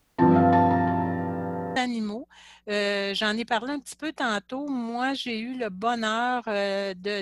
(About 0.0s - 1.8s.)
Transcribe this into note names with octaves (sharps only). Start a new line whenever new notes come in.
G2 F3 C4 A5
F5
A5
A#5
A5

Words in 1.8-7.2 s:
animaux. Euh, j'en ai parlé un petit peu tantôt. Moi, j'ai eu le bonheur euh, de